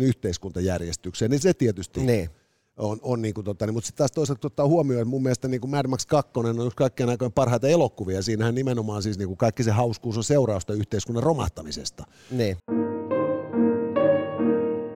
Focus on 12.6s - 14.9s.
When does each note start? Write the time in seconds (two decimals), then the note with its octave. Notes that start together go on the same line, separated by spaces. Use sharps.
12.68 A#3 D#4
13.11 D#3 C5
13.53 A#3 D#4
13.96 D#3 C#5
14.38 A#3 D#4